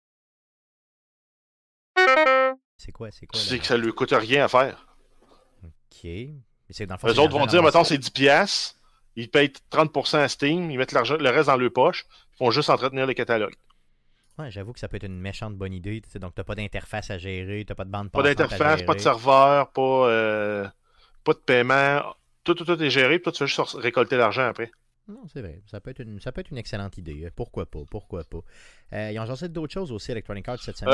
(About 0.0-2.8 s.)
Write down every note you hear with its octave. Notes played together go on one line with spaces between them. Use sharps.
F#4
C4
D#4
C4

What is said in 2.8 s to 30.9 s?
C'est quoi C'est quoi C'est que ça lui coûte rien à faire. C'est dans le fond, autres vont dire, mettons, c'est 10 piastres. Ils payent 30% à Steam, ils mettent l'argent- le reste dans leur poche, ils font juste entretenir les catalogues. Ouais, j'avoue que ça peut être une méchante bonne idée. tu sais, Donc, t'as pas d'interface à gérer, t'as pas de bande Pas d'interface, pas de serveur, pas, euh, pas de paiement. Tout, tout, tout est géré, puis toi, tu fais juste récolter l'argent après. Non, c'est vrai. Ça peut, être une, ça peut être une excellente idée. Pourquoi pas? Pourquoi pas? Euh, ils ont jasé d'autres choses aussi, Electronic Arts, cette semaine.